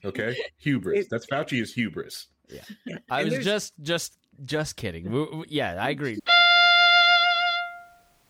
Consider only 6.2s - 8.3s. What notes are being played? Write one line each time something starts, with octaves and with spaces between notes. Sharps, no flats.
F5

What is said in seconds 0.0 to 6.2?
Okay, hubris. It- That's Fauci is hubris. Yeah. I And was just, just, just kidding. W- w- Yeah, I agree.